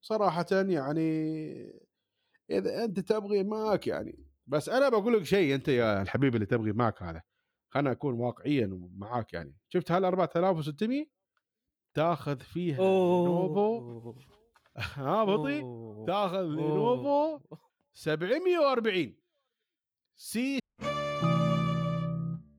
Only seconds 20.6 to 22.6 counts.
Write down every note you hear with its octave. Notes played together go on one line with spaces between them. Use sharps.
D2 D5
C3 E3 D#6